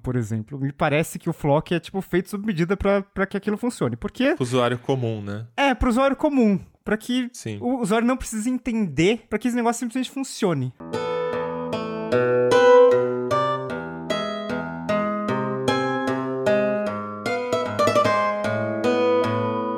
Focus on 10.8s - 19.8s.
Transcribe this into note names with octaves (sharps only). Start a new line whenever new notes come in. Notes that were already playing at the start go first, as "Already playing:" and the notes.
Already playing: E2
B3 A4
E2
A3
B2
C4 B4
B2
C3 D5
E2
G#3 E5
E2
G#3
C3
C4 G#5
C3
G#3
G#2
B3 F5
E5
G#2
D5
E5
D5
G#3 C5
A2
B3
A2